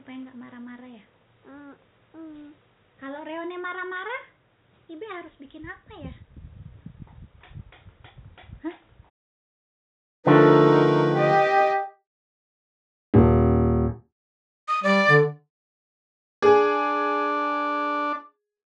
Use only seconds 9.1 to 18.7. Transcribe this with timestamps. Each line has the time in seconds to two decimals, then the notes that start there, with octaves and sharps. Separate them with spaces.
10.27 D3 F3 A3 D#4 A#4 B4
11.14 G4 D#5
13.14 D#1
14.68 D#6
14.83 G3 D5
15.08 D3
16.42 D4 G#4